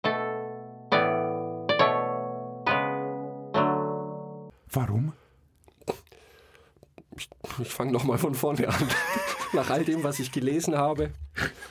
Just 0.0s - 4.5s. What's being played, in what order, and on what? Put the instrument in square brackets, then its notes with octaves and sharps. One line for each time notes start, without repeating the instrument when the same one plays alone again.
[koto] B2 A3 A4
A2 E3 B3 D5
D5
B2 A3 C#5
C#3 G#3 B3 B4
D3 F#3 A3